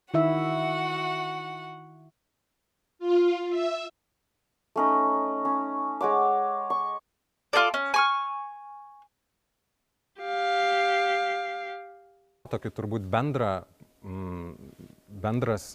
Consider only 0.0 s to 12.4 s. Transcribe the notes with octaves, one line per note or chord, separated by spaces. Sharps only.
D#3 E4 F#4 E5 F#5
F4
E5
A3 C#4 D#4
C#4
G#3 C#5 F#5 D6
C#6
F4 G#4 A4 D5
C#4
G#5 C#6 F6
G4 F5